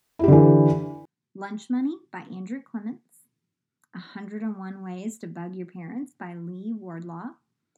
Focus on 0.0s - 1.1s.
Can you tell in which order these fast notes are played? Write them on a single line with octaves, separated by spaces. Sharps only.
E4 G4 D3 E3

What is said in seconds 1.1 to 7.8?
Lunch Money by Andrew Clements, 101 Ways to Bug Your Parents by Lee Wardlaw,